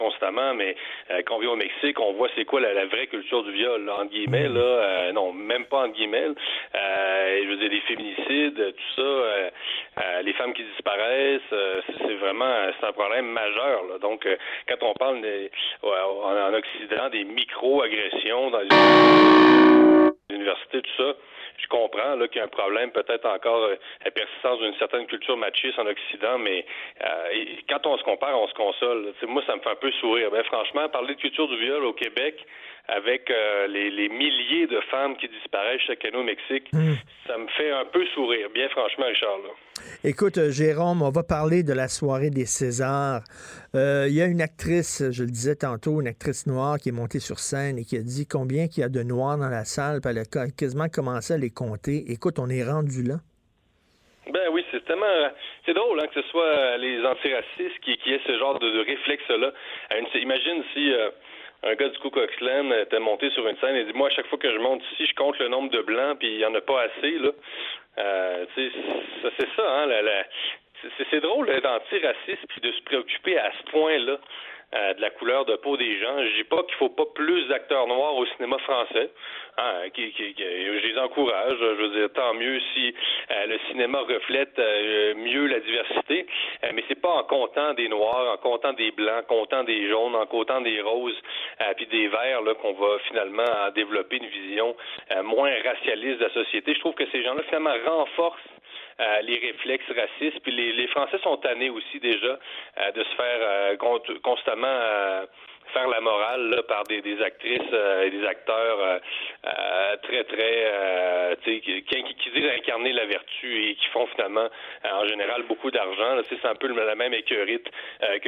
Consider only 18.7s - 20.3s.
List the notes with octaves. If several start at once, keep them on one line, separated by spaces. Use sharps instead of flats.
D#4 F#4 D5